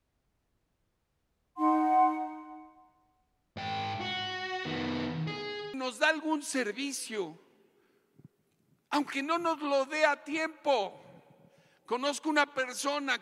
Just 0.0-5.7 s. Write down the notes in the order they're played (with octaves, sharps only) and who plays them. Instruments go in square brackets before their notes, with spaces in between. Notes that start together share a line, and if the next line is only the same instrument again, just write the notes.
[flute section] D#4 F#5 C6
[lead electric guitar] G#2 G5
F#4
D#3 B3
G#4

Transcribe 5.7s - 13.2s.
nos da algún servicio, aunque no nos lo dé a tiempo. Conozco una persona